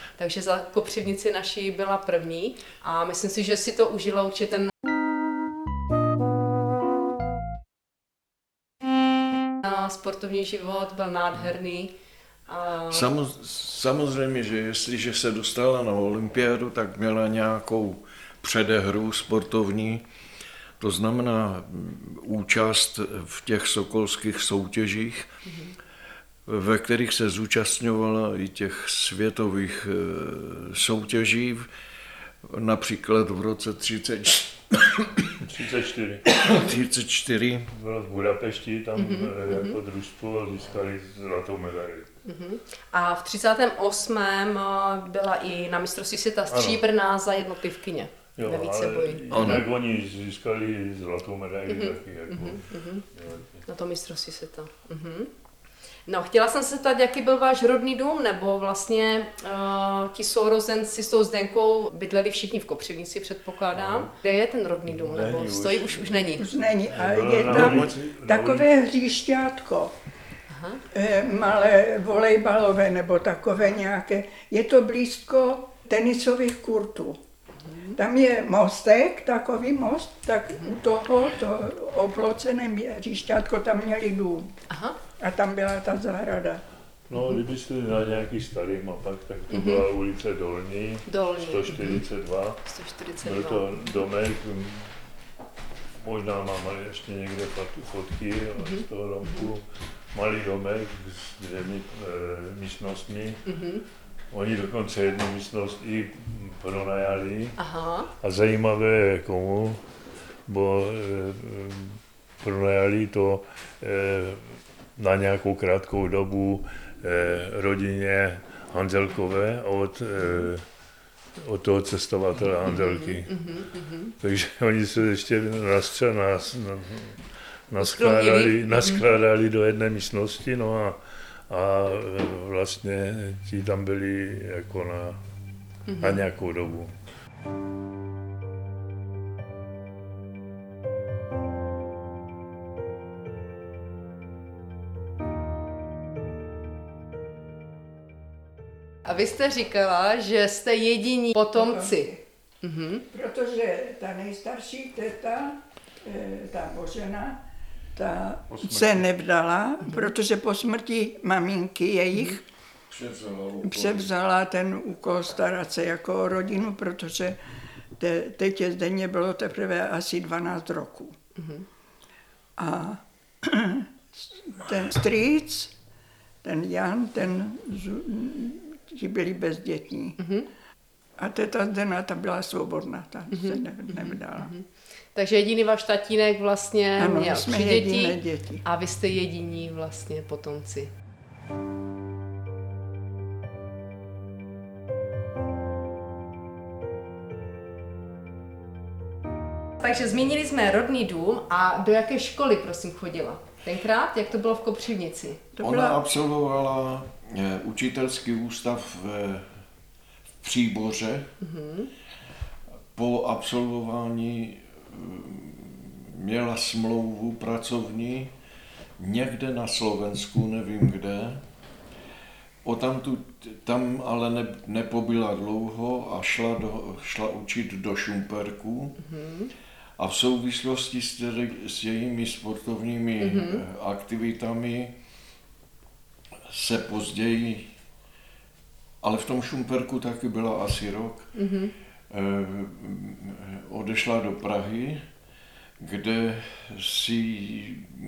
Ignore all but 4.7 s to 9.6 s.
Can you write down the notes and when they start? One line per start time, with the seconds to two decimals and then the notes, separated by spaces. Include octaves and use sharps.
4.84 C4 D#4 F6 B6
5.66 C#2 B5
5.90 A#2 D4 D#5
6.18 B3
6.80 C#4 F4 B5
7.19 A1 F5
8.84 C4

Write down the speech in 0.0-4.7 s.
Takže za Kopřivnici naší byla první a myslím si, že si to užila určitě ten